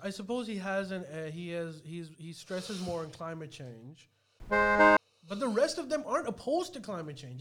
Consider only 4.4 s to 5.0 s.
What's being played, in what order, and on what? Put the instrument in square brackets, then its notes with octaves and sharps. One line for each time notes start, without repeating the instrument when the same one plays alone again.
[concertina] G#3 C5
D#4 C5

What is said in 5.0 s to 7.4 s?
but the rest of them aren't opposed to climate change.